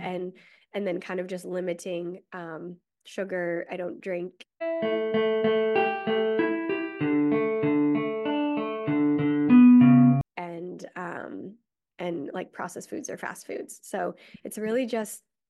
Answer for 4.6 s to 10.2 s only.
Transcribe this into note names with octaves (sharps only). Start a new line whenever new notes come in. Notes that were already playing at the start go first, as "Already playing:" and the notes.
Already playing: E4
A3
A3
A3
G4
A3
E4
G4
D3
A3
D3
A3
D4
A3
D3
D3
B3
C#3